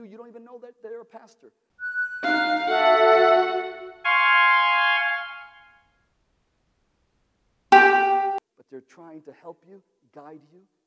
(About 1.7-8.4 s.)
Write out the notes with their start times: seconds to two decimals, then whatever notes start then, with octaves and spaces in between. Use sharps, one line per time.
1.80 F#6
2.23 D#4 F5
2.69 F#4 A4 E5 F#5
4.04 F5 G#5 C6 C#6
7.72 G4